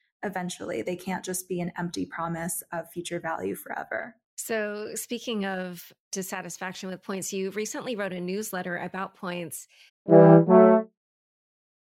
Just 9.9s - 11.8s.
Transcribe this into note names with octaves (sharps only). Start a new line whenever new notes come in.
E3 G3
F#3 A3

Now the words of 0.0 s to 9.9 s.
eventually. They can't just be an empty promise of future value forever. So, speaking of dissatisfaction with points, you recently wrote a newsletter about points